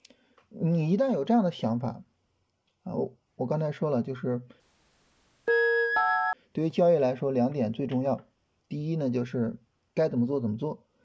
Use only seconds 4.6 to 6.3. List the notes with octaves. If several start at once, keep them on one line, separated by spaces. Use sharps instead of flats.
A#4 G#6
F#5 A5 E6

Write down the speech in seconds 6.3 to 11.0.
对于交易来说，两点最重要。第一呢，就是该怎么做怎么做。